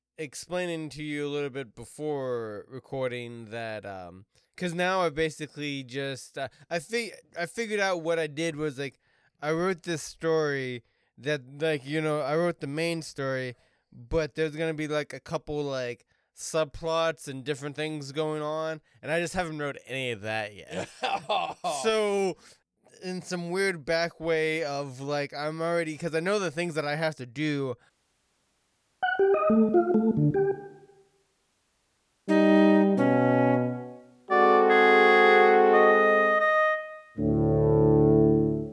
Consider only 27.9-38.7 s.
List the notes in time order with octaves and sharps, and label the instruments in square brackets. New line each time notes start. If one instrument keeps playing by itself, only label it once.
[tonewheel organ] F#5
G4
D#5
A3
F4
A3
D3
G4
[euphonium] G3 [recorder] D#4
[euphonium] B2 [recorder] C#4
[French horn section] G#3 C4 A4 [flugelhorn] F#4 [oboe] D5
[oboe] G#4
D#5
D#5
[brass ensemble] D2 A2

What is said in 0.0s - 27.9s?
explaining to you a little bit before recording that um because now I basically just uh, I fig- I figured out what I did was like I wrote this story that like you know I wrote the main story, but there's gonna be like a couple like subplots and different things going on, and I just haven't wrote any of that yet. So, in some weird back way of like, I'm already because I know the things that I have to do.